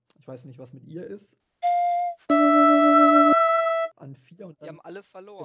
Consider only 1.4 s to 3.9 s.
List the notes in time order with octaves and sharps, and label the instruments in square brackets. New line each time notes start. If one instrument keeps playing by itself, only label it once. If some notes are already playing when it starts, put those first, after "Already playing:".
[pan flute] F5
[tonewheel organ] D4 [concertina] E5 [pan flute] E6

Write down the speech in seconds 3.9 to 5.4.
An vier und dann, Die haben alle verloren.